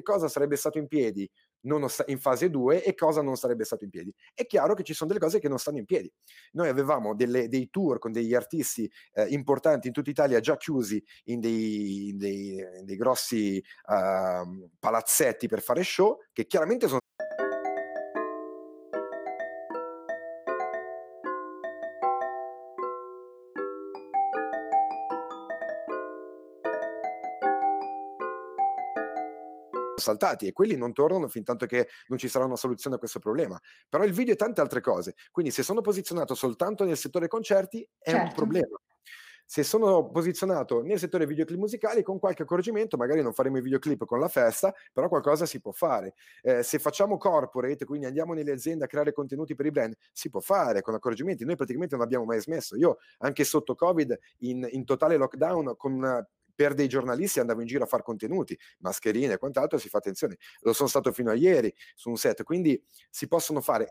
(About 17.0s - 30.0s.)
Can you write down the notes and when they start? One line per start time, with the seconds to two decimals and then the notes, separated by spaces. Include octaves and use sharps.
17.20 D#5
17.31 D#5
17.39 D#4 G4 C5 E5
17.52 E5
17.65 F#5
17.77 E5
17.96 D#5
18.15 D#4 F#4 A4 E5
18.93 E4 G4 B4 D#5
19.12 E5
19.26 F#5
19.40 E5
19.70 E4 B4
20.09 E5
20.47 F#4 A4 C5 E5
20.60 F#5
20.73 E5
21.24 D#4 F#4 C5
21.64 E5
21.83 E5
22.02 F#4 B4 G5
22.21 E5
22.78 F#4 B4
23.56 D#4 G4 B4
23.95 A5
24.14 G5
24.33 D#4 A4 C5
24.53 E5
24.72 G5
24.91 A5
25.10 E4 B4 B5
25.31 D#6
25.50 E5
25.61 E5
25.69 D#5
25.88 D#4 F#4 A4 C5
26.65 E4 A4 C5 E5
26.73 D#5
26.82 E5
27.04 F#5
27.24 F#5
27.42 D#4 G4 C5 G5
27.62 G5
27.81 A5
28.20 F#4 A4 C5
28.58 G5
28.78 F#5
28.96 D#4 A4 C5 E5
29.16 F#5
29.73 F#4 B4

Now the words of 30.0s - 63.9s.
saltati e quelli non tornano fin tanto che non ci sarà una soluzione a questo problema. Però il video è tante altre cose. Quindi se sono posizionato soltanto soltanto nel settore concerti è certo. un problema. Se sono posizionato nel settore videoclip musicali, con qualche accorgimento, magari non faremo i videoclip con la festa, però qualcosa si può fare. Eh, se facciamo corporate, quindi andiamo nelle aziende a creare contenuti per i brand, si può fare con accorgimenti. Noi praticamente non abbiamo mai smesso. Io, anche sotto Covid, in, in totale lockdown, con per dei giornalisti andavo in giro a fare contenuti, mascherine e quant'altro, si fa attenzione. Lo sono stato fino a ieri su un set, quindi si possono fare.